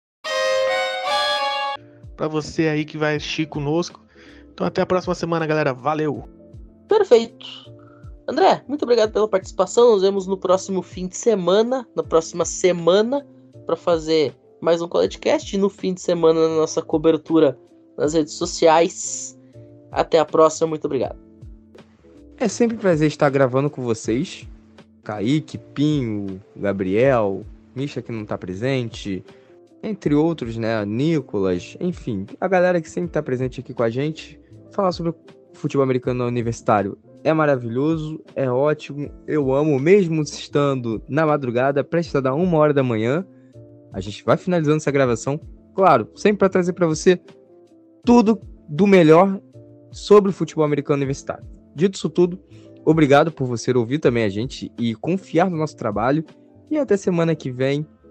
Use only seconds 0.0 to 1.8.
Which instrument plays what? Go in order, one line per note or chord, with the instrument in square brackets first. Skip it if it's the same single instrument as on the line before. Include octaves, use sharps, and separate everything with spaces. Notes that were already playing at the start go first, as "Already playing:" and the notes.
[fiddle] C5 D#5
F#5
D5 G#5
C#5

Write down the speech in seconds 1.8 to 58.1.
Pra você aí que vai assistir conosco. Então até a próxima semana, galera. Valeu! Perfeito! André, muito obrigado pela participação. Nos vemos no próximo fim de semana, na próxima semana, para fazer mais um. E no fim de semana, na nossa cobertura nas redes sociais. Até a próxima, muito obrigado. É sempre um prazer estar gravando com vocês. Kaique, Pinho, Gabriel, Misha que não tá presente, entre outros, né? Nicolas, enfim, a galera que sempre tá presente aqui com a gente. Falar sobre futebol americano universitário é maravilhoso, é ótimo, eu amo, mesmo estando na madrugada, prestes a dar uma hora da manhã. A gente vai finalizando essa gravação, claro, sempre para trazer para você tudo do melhor sobre o futebol americano universitário. Dito isso tudo, obrigado por você ouvir também a gente e confiar no nosso trabalho. E até semana que vem.